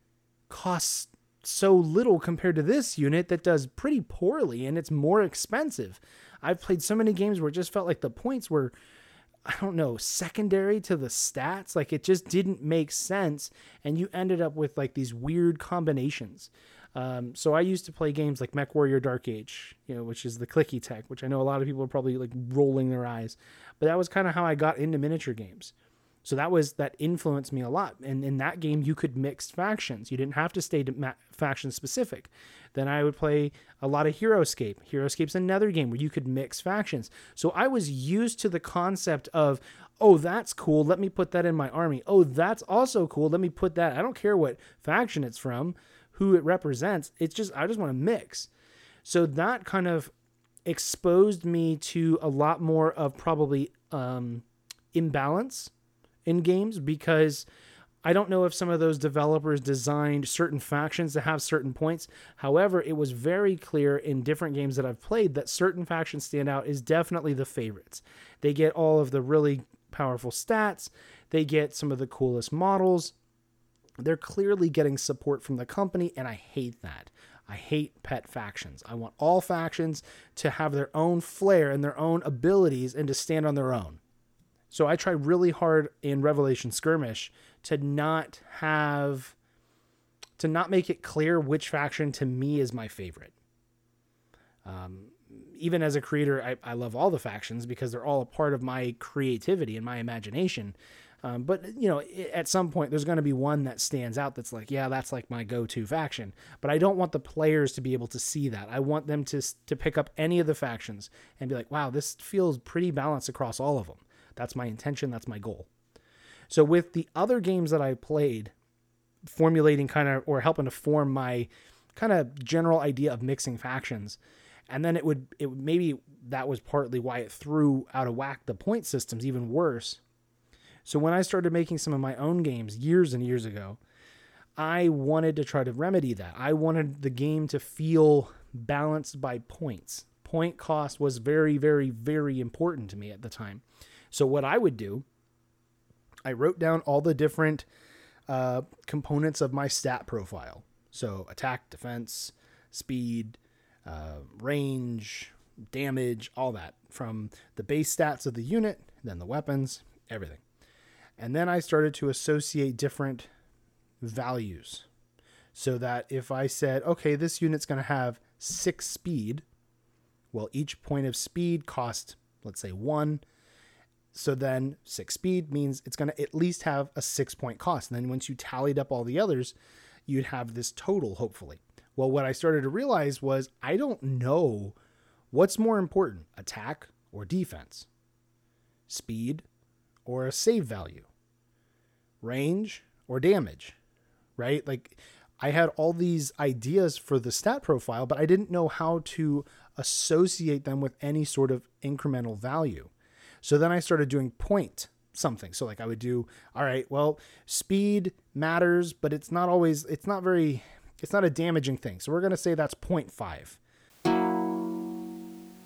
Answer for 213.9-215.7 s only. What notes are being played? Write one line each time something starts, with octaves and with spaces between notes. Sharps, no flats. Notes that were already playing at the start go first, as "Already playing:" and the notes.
F#3 A#3 E4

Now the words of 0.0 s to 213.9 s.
costs so little compared to this unit that does pretty poorly and it's more expensive. I've played so many games where it just felt like the points were I don't know, secondary to the stats. Like it just didn't make sense. And you ended up with like these weird combinations. Um, so I used to play games like MechWarrior Dark Age, you know, which is the clicky tech, which I know a lot of people are probably like rolling their eyes. But that was kind of how I got into miniature games. So that was that influenced me a lot. And in that game, you could mix factions. You didn't have to stay ma- faction specific. Then I would play a lot of HeroScape. HeroScape's another game where you could mix factions. So I was used to the concept of, oh, that's cool. Let me put that in my army. Oh, that's also cool. Let me put that. I don't care what faction it's from, who it represents. It's just I just want to mix. So that kind of exposed me to a lot more of probably um, imbalance in games because I don't know if some of those developers designed certain factions to have certain points. However, it was very clear in different games that I've played that certain factions stand out is definitely the favorites. They get all of the really powerful stats, they get some of the coolest models. They're clearly getting support from the company, and I hate that. I hate pet factions. I want all factions to have their own flair and their own abilities and to stand on their own. So I try really hard in Revelation Skirmish to not have to not make it clear which faction to me is my favorite. Um, even as a creator, I, I love all the factions because they're all a part of my creativity and my imagination. Um, but you know, at some point, there's going to be one that stands out that's like, yeah, that's like my go-to faction. But I don't want the players to be able to see that. I want them to to pick up any of the factions and be like, wow, this feels pretty balanced across all of them. That's my intention. That's my goal. So with the other games that I played, formulating kind of or helping to form my kind of general idea of mixing factions, and then it would it maybe that was partly why it threw out of whack the point systems even worse. So when I started making some of my own games years and years ago, I wanted to try to remedy that. I wanted the game to feel balanced by points. Point cost was very, very, very important to me at the time. So what I would do, I wrote down all the different uh, components of my stat profile. So attack, defense, speed, uh, range, damage, all that from the base stats of the unit, then the weapons, everything. And then I started to associate different values so that if I said, okay, this unit's going to have six speed, well, each point of speed cost, let's say one, so then six speed means it's going to at least have a six point cost. And then once you tallied up all the others, you'd have this total, hopefully. Well, what I started to realize was I don't know what's more important attack or defense, speed or a save value, range or damage, right? Like I had all these ideas for the stat profile, but I didn't know how to associate them with any sort of incremental value. So then I started doing point something. So like I would do, all right, well, speed matters, but it's not always, it's not very, it's not a damaging thing. So we're going to say that's 0.5.